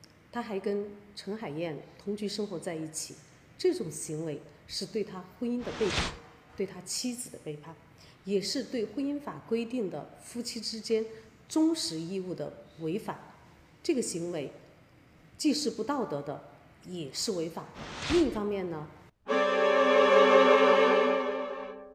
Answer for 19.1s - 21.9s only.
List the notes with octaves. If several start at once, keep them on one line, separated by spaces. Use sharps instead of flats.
G3 C4 G#4 A4 C#5 D5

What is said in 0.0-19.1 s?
他还跟陈海燕同居生活在一起，这种行为是对他婚姻的背叛，对他妻子的背叛。也是对婚姻法规定的夫妻之间忠实义务的违反，这个行为既是不道德的，也是违法。另一方面呢，